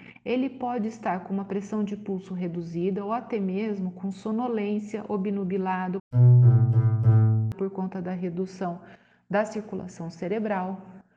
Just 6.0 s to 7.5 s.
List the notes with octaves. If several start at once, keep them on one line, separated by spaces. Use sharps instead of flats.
B2
A2
A2
A2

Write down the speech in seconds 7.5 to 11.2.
por conta da redução da circulação cerebral,